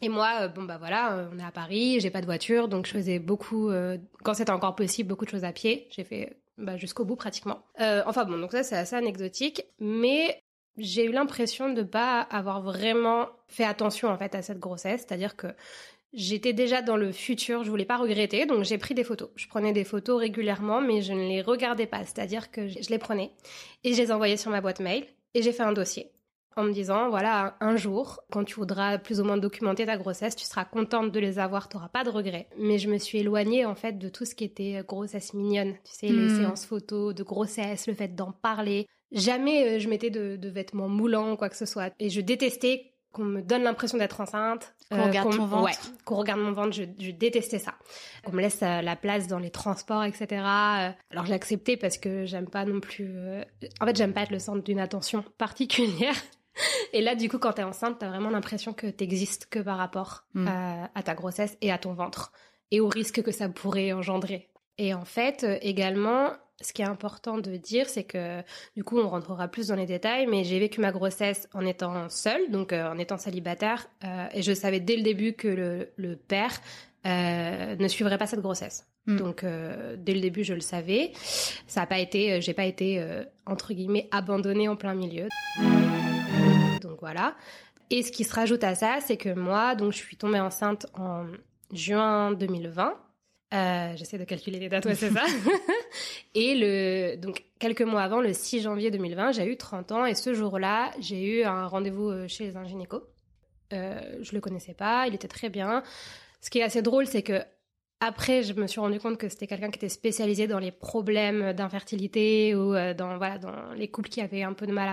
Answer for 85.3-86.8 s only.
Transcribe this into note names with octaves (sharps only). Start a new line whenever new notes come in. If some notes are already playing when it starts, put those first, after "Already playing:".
Already playing: G#5
E3 G#3 B3 E4
A5
G#2 D#3 G3 A#5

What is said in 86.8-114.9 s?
Donc voilà. Et ce qui se rajoute à ça, c'est que moi, donc je suis tombée enceinte en juin 2020. Euh, J'essaie de calculer les dates, ouais, c'est ça. et le donc quelques mois avant, le 6 janvier 2020, j'ai eu 30 ans et ce jour-là, j'ai eu un rendez-vous euh, chez un gynéco. Euh, je le connaissais pas, il était très bien. Ce qui est assez drôle, c'est que après, je me suis rendu compte que c'était quelqu'un qui était spécialisé dans les problèmes d'infertilité ou euh, dans voilà dans les couples qui avaient un peu de mal à